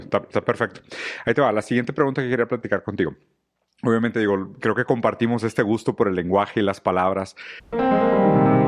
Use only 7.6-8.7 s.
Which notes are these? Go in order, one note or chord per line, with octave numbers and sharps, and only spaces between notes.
A#3
C4
G#3
A#3
G3
D#3
C3
C3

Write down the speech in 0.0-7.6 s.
está, perfecto. Ahí te va, la siguiente pregunta que quería platicar contigo. Obviamente digo, creo que compartimos este gusto por el lenguaje y las palabras.